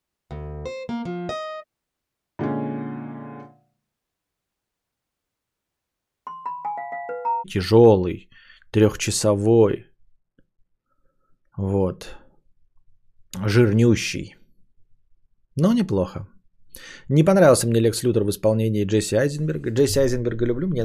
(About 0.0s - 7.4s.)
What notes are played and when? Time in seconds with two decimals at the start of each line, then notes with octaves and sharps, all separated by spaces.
0.31 D2
0.66 C5
0.89 A#3
1.05 F3
1.29 D#5
2.39 A#2 D3 G#3 C#4
6.27 C6
6.46 B5
6.65 G#5
6.78 F5
6.92 F5
7.09 B4
7.25 A#5